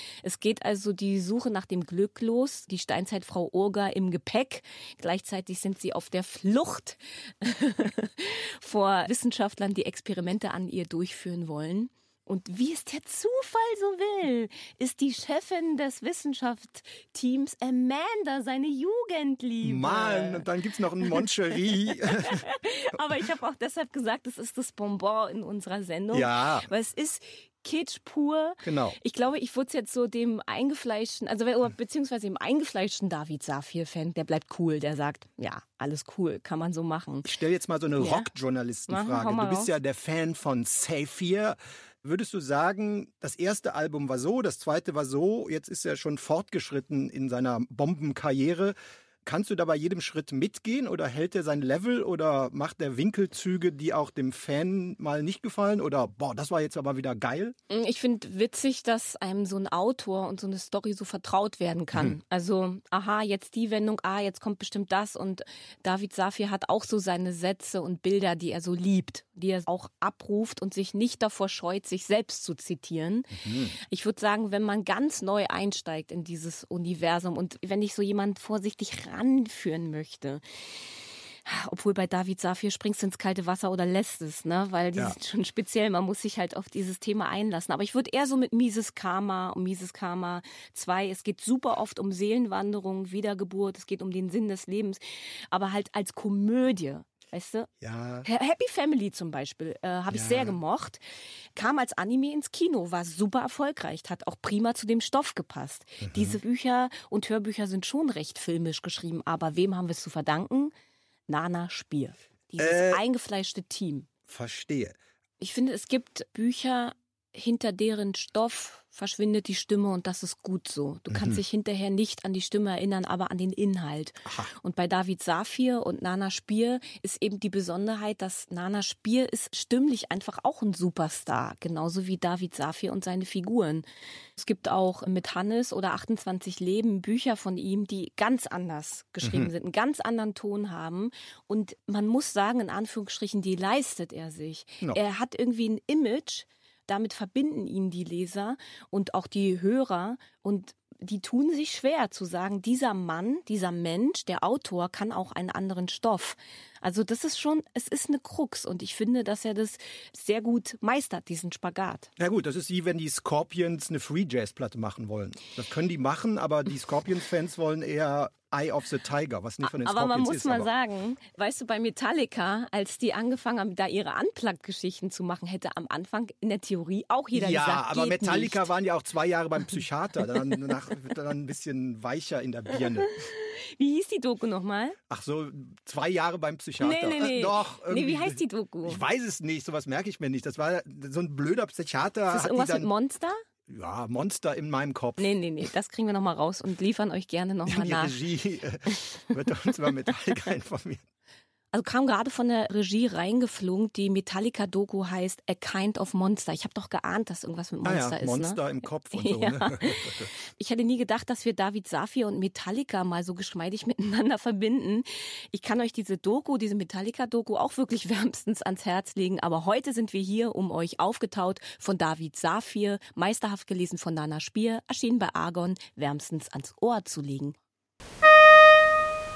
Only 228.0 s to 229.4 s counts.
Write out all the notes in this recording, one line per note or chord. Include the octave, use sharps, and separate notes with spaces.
D#5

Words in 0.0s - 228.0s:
Es geht also die Suche nach dem Glück los. Die Steinzeitfrau Urga im Gepäck. Gleichzeitig sind sie auf der Flucht vor Wissenschaftlern, die Experimente an ihr durchführen wollen. Und wie es der Zufall so will, ist die Chefin des Wissenschaftsteams Amanda seine Jugendliebe. Mann, und dann gibt's noch ein Moncherie. Aber ich habe auch deshalb gesagt, es ist das Bonbon in unserer Sendung. Ja. Weil es ist Kitsch pur. Genau. Ich glaube, ich wurde jetzt so dem eingefleischten, also beziehungsweise dem eingefleischten David Safir-Fan, der bleibt cool, der sagt, ja, alles cool, kann man so machen. Ich stelle jetzt mal so eine Ja. Rockjournalistenfrage. Du bist raus. ja der Fan von Saphir. Würdest du sagen, das erste Album war so, das zweite war so, jetzt ist er schon fortgeschritten in seiner Bombenkarriere. Kannst du da bei jedem Schritt mitgehen oder hält er sein Level oder macht er Winkelzüge, die auch dem Fan mal nicht gefallen oder boah, das war jetzt aber wieder geil? Ich finde witzig, dass einem so ein Autor und so eine Story so vertraut werden kann. Also, aha, jetzt die Wendung, ah, jetzt kommt bestimmt das und David Safir hat auch so seine Sätze und Bilder, die er so liebt, die er auch abruft und sich nicht davor scheut, sich selbst zu zitieren. Ich würde sagen, wenn man ganz neu einsteigt in dieses Universum und wenn ich so jemand vorsichtig ranführen möchte, obwohl bei David Safir springst du ins kalte Wasser oder lässt es, ne? Weil die Ja. sind schon speziell, man muss sich halt auf dieses Thema einlassen. Aber ich würde eher so mit Mises Karma, um Mises Karma 2, es geht super oft um Seelenwanderung, Wiedergeburt, es geht um den Sinn des Lebens, aber halt als Komödie. Weißt du? Ja. Happy Family zum Beispiel äh, habe ich Ja. sehr gemocht. Kam als Anime ins Kino, war super erfolgreich, hat auch prima zu dem Stoff gepasst. Mhm. Diese Bücher und Hörbücher sind schon recht filmisch geschrieben, aber wem haben wir es zu verdanken? Nana Spier. Dieses Äh. eingefleischte Team. Verstehe. Ich finde, es gibt Bücher, hinter deren Stoff verschwindet die Stimme und das ist gut so. Du kannst dich hinterher nicht an die Stimme erinnern, aber an den Inhalt. Und bei David Safir und Nana Spier ist eben die Besonderheit, dass Nana Spier ist stimmlich einfach auch ein Superstar, genauso wie David Safir und seine Figuren. Es gibt auch mit Hannes oder 28 Leben Bücher von ihm, die ganz anders geschrieben sind, einen ganz anderen Ton haben und man muss sagen, in Anführungsstrichen, die leistet er sich. Ja. Er hat irgendwie ein Image, damit verbinden ihn die Leser und auch die Hörer und die tun sich schwer zu sagen, dieser Mann, dieser Mensch, der Autor kann auch einen anderen Stoff. Also das ist schon, es ist eine Krux und ich finde, dass er das sehr gut meistert, diesen Spagat. Ja gut, das ist wie wenn die Scorpions eine Free Jazz Platte machen wollen. Das können die machen, aber die Scorpions Fans wollen eher Eye of the Tiger, was nicht von den Aber Scorpions man muss ist. mal aber sagen, weißt du, bei Metallica, als die angefangen haben, da ihre Unplugged-Geschichten zu machen, hätte am Anfang in der Theorie auch jeder ja, gesagt, aber geht Metallica nicht. waren ja auch zwei Jahre beim Psychiater. Dann, danach wird er dann ein bisschen weicher in der Birne. Wie hieß die Doku nochmal? Ach so, zwei Jahre beim Psychiater. Nee, nee, nee. Äh, doch. Nee, wie heißt die Doku? Ich weiß es nicht, sowas merke ich mir nicht. Das war so ein blöder Psychiater. Ist das irgendwas dann, mit Monster? Ja, Monster in meinem Kopf. Nee, nee, nee, das kriegen wir nochmal raus und liefern euch gerne nochmal die nach. Regie äh, wird uns über Metallica informieren. Also kam gerade von der Regie reingeflogen, die Metallica-Doku heißt A Kind of Monster. Ich habe doch geahnt, dass irgendwas mit Ah Monster ja, ist. Monster ne? im Kopf und so. Ja. Ne? Ich hätte nie gedacht, dass wir David Safir und Metallica mal so geschmeidig miteinander verbinden. Ich kann euch diese Doku, diese Metallica-Doku auch wirklich wärmstens ans Herz legen. Aber heute sind wir hier, um euch aufgetaut von David Safir, meisterhaft gelesen von Nana Spier, erschienen bei Argon, wärmstens ans Ohr zu legen.